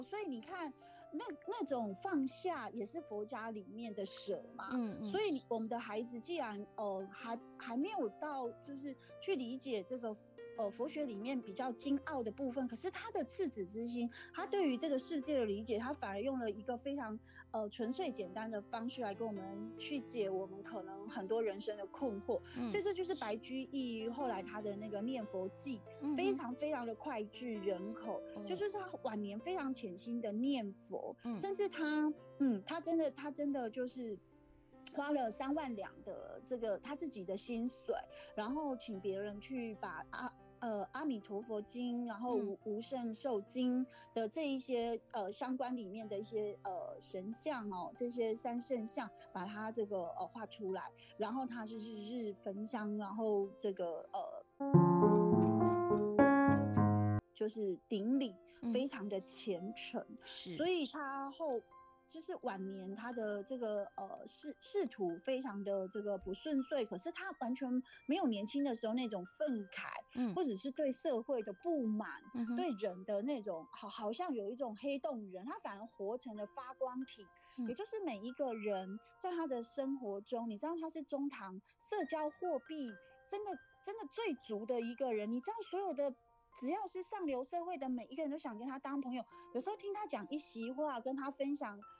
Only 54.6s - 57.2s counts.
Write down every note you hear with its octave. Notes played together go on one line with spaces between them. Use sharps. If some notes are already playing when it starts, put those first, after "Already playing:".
Already playing: C#4
F3
G#3
A2
F4
G#3
C#4
G#2
G#2